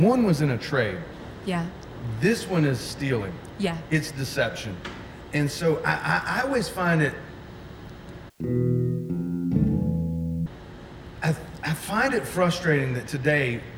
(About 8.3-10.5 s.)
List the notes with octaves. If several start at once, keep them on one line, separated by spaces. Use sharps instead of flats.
E2 B2
F2
C2 F#2 D#3 A3
E2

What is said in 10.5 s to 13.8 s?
I find it frustrating that today